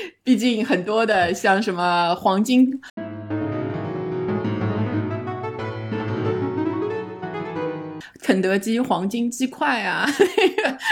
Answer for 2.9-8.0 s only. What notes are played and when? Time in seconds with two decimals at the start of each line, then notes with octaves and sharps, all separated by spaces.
2.97 G#2 E4
3.30 A2 D#4
3.41 C#3
3.52 B2
3.62 C#3
3.70 D#3
3.74 E3
3.84 F#3
3.96 F#3
4.12 B2
4.28 A2 G#3
4.44 G#2
4.60 A2 F#3
4.70 G#3
4.78 A3
4.86 B3
4.94 B2 D#4
5.10 E4
5.27 F#4
5.43 A4
5.59 A2 B4
5.92 G#2 A4
6.00 A2
6.08 B2
6.17 D#3
6.25 F#3 A4
6.42 C#4
6.57 D#4
6.65 E4
6.73 F#4
6.82 G#4
6.90 F#3 A4
7.22 E3 F#4
7.34 G#4
7.40 E3
7.45 A4
7.55 D#3 B4